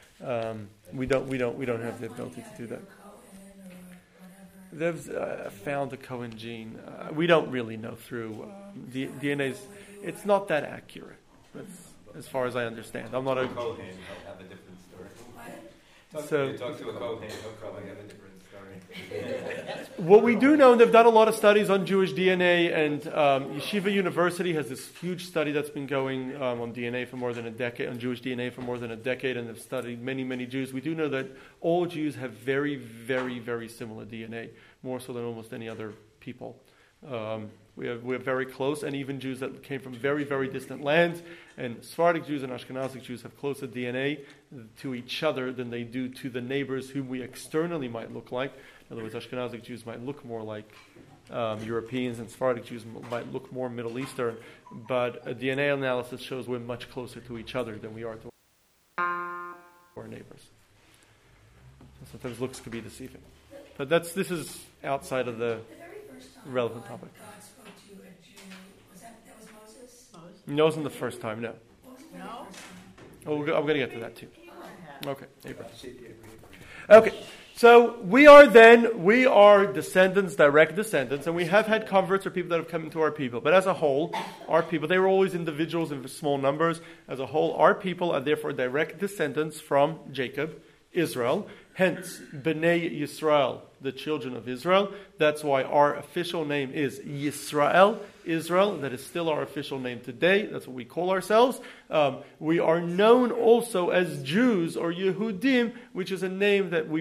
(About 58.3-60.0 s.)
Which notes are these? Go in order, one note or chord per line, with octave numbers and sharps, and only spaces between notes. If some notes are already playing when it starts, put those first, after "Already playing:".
F3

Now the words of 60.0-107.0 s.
our neighbors. So sometimes looks can be deceiving. But that's, this is outside of the The very first time relevant topic. God spoke to a Jew, was that, that was Moses? No, it wasn't the first time, no. What was the very No. Oh, we're go- I'm going to get to that too. Okay, Abraham. Okay, so we are then, we are descendants, direct descendants, and we have had converts or people that have come into our people. But as a whole, our people, they were always individuals in small numbers. As a whole, our people are therefore direct descendants from Jacob, Israel. Hence, Bnei Yisrael, the children of Israel. That's why our official name is Yisrael, Israel. That is still our official name today. That's what we call ourselves. Um, we are known also as Jews or Yehudim, which is a name that we